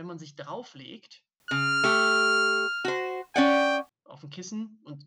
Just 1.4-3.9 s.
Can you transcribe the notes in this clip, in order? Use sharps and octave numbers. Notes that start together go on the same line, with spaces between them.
C#3 F6
A3 G4
F#4 C5
C#4 D5 F#5 G5